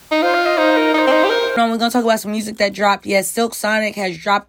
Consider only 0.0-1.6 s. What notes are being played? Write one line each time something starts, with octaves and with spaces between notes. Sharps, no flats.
D#4
F4 C5
F5
D#5
D#4 C5
A#4
D#4 C5 D#5
C4
D#4
G4
A#4 C5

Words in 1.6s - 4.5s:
on, we're gonna talk about some music that dropped. Yes, Silk Sonic has dropped